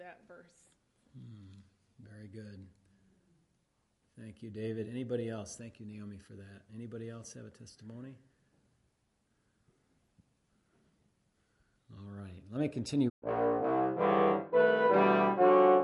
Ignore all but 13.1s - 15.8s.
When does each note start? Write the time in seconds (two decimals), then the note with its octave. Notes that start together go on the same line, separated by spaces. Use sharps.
13.24 A#1
13.60 C2
13.96 C#2 G2 D3 E3 F3 G3
14.53 C2 D#3 A3 B4
14.90 D2 B2 E3 G3
15.37 D3 F3 G3 C#4 F#4